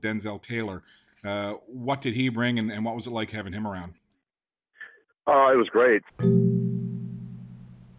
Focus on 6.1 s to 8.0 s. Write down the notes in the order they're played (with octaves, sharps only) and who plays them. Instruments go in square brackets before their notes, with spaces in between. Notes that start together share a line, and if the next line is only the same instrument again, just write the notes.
[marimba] B2 F3 F#3 A3 G4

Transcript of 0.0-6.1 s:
Denzel Taylor. Uh, what did he bring, and, and, what was it like having him around? Uh, it was great.